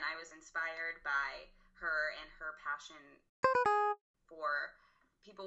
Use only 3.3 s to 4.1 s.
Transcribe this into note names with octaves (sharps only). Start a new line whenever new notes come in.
C5
B4
G#4